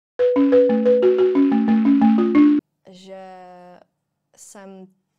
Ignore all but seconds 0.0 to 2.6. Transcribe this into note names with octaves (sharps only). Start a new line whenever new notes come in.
B4
C#4
B4
A3
B4
F#4
F#4
C#4
A3
A3
C#4
A3
F4
D4